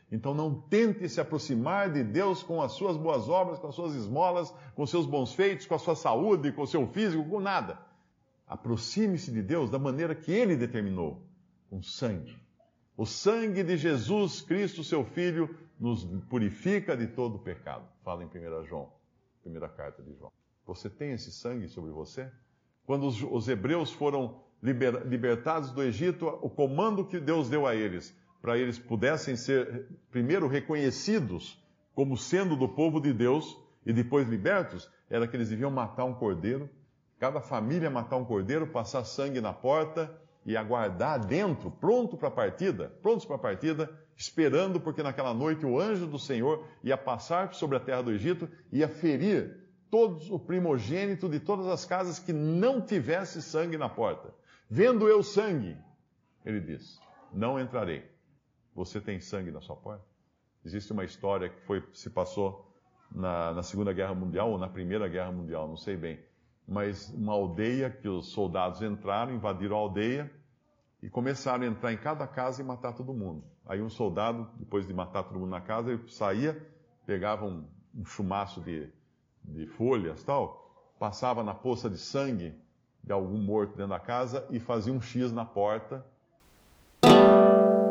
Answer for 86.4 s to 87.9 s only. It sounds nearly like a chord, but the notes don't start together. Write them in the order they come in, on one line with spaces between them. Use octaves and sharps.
B3 A3 G3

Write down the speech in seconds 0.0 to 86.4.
Então não tente se aproximar de Deus com as suas boas obras, com as suas esmolas, com os seus bons feitos, com a sua saúde, com o seu físico, com nada. Aproxime-se de Deus da maneira que Ele determinou, com sangue. O sangue de Jesus Cristo, seu Filho, nos purifica de todo o pecado. Fala em 1 João, primeira carta de João. Você tem esse sangue sobre você? Quando os, os hebreus foram liber, libertados do Egito, o comando que Deus deu a eles para eles pudessem ser, primeiro, reconhecidos como sendo do povo de Deus e depois libertos, era que eles deviam matar um cordeiro, cada família matar um cordeiro, passar sangue na porta e aguardar dentro, pronto para a partida, prontos para a partida, esperando, porque naquela noite o anjo do Senhor ia passar sobre a terra do Egito ia ferir todos o primogênito de todas as casas que não tivesse sangue na porta. Vendo eu sangue, ele diz, não entrarei. Você tem sangue na sua porta? Existe uma história que foi, se passou na, na Segunda Guerra Mundial ou na Primeira Guerra Mundial, não sei bem. Mas uma aldeia que os soldados entraram, invadiram a aldeia e começaram a entrar em cada casa e matar todo mundo. Aí um soldado, depois de matar todo mundo na casa, ele saía, pegava um, um chumaço de, de folhas tal, passava na poça de sangue de algum morto dentro da casa e fazia um X na porta